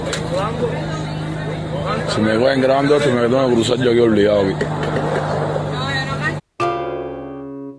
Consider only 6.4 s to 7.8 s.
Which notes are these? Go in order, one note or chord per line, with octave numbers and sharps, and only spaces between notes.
D2 C#3 F4 G4 F5 B5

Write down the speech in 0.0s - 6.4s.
Si me cogen grabando esto, me tengo que cruzar yo aquí obligado. Aquí.